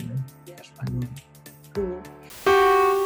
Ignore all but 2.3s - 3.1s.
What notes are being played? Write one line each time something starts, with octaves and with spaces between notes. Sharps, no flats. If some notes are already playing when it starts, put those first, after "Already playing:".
F#4 G4